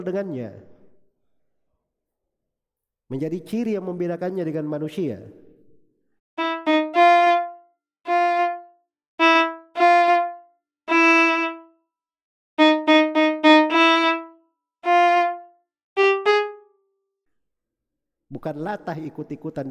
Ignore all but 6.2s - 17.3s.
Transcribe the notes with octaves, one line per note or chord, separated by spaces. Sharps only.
E4
D#4
F4
F4
E4
F4
E4
D#4
D#4
D#4
D#4
E4
F4
G4
G#4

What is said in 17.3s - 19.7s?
Bukan latah ikut-ikutan